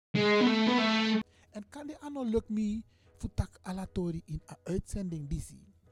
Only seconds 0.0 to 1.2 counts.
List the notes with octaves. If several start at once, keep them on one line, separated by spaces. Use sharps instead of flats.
G#3
B3
A3
B3
A3